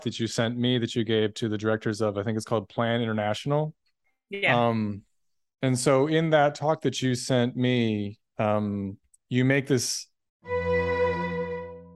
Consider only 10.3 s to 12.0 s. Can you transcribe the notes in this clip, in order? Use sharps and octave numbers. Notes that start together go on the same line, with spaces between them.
F2 B4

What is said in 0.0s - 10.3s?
that you sent me that you gave to the directors of, I think it's called Plan International. Yeah. Um, and so in that talk that you sent me, um, you make this,